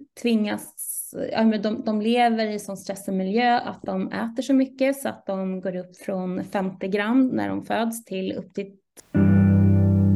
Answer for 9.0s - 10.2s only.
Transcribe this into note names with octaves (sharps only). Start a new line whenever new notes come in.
G2 E3 G3 D4